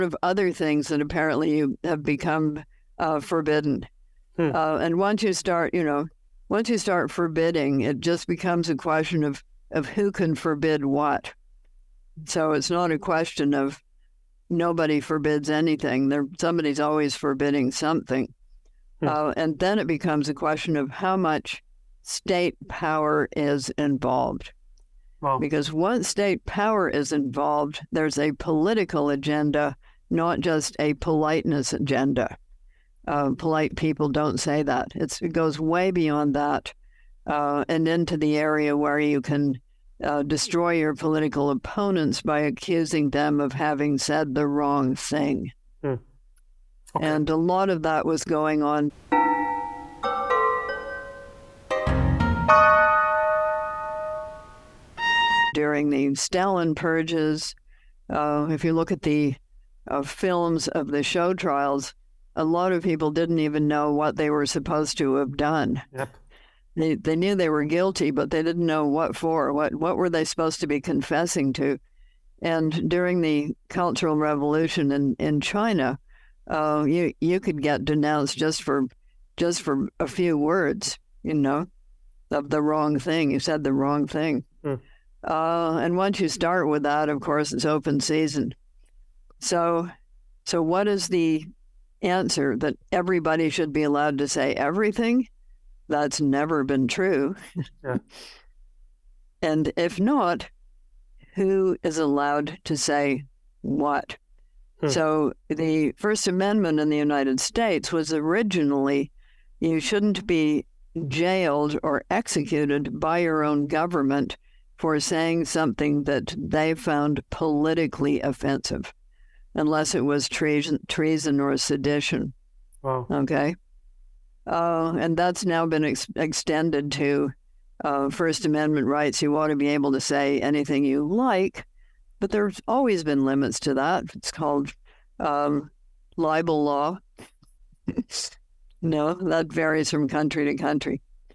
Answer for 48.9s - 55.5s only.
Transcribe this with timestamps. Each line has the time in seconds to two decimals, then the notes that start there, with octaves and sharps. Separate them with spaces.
49.12 C#4 D4 E4 B4 F5 G#5
50.03 B4 C#5 G5 D6 E6
50.30 A4 B4 F5 C6 D6
50.69 C#5
51.70 G4 C5 D#5
51.87 C2 F2 D#3 C#4
52.20 E2 A#3 A#4
52.48 D#5 A5 C#6 D#6 F#6
55.00 A#5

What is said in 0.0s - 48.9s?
of other things that apparently you have become uh, forbidden. Hmm. Uh, and once you start, you know, once you start forbidding, it just becomes a question of of who can forbid what. So it's not a question of nobody forbids anything. There, somebody's always forbidding something. Hmm. Uh, and then it becomes a question of how much state power is involved. Wow. Because once state power is involved, there's a political agenda, not just a politeness agenda. Uh, polite people don't say that. It's, it goes way beyond that uh, and into the area where you can uh, destroy your political opponents by accusing them of having said the wrong thing. Hmm. Okay. And a lot of that was going on